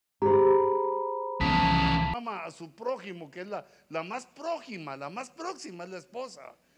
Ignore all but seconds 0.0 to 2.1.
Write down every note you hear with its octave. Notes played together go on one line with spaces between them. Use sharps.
G4 G#4 C5 A#5 B5
C2 C#3 E3 F3 B3 A5 B6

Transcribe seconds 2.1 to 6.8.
ama a su prójimo, que es la, la más prójima, la más próxima es la esposa.